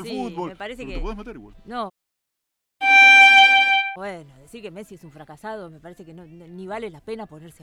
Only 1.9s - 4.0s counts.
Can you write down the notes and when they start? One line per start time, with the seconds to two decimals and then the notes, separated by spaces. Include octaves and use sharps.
2.84 G5